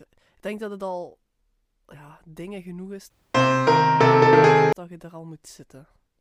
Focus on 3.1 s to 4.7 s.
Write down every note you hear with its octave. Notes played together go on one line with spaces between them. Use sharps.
C3 C5
D#3 A#4
C3 A4
A4
D#3
G#4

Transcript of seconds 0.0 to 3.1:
dat, ik denk dat het al ja, dingen genoeg is